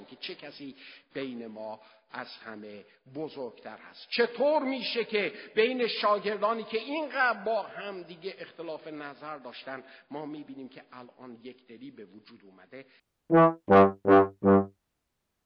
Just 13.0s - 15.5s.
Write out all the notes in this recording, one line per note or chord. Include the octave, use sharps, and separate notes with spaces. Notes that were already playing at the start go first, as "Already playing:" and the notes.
E3
G2
G2
G2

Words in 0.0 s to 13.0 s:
که چه کسی بین ما از همه بزرگتر هست. چطور میشه که بین شاگردانی که اینقدر با هم دیگه اختلاف نظر داشتن ما می‌بینیم که الان یک دلی به وجود اومده.